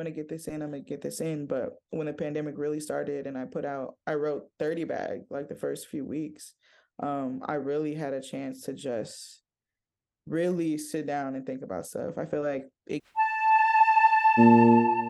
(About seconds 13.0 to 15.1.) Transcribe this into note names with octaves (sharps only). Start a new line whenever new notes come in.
A5
A#2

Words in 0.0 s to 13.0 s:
gonna get this in, I'm gonna get this in. But when the pandemic really started and I put out, I wrote 30 bag like the first few weeks, um, I really had a chance to just really sit down and think about stuff. I feel like it